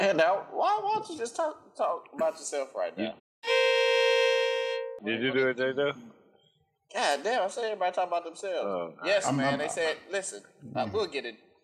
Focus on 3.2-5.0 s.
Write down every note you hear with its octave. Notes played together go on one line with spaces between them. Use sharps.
A#4 C5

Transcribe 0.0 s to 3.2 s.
and now why, why don't you just talk talk about yourself right now?